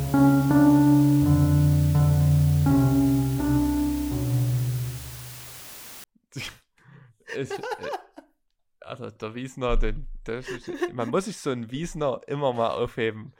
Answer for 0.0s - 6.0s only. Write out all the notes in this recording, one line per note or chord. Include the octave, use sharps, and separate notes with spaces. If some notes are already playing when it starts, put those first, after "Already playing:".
Already playing: C#2 C#3
C#4
C#2 C#3 D4
F2 D3
F2 D3
C2 C3 C#4
C2 C3 D4
C#2 B2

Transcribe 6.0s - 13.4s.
Es, äh, also der Wiesner, den, ist, man muss sich so einen Wiesner immer mal aufheben.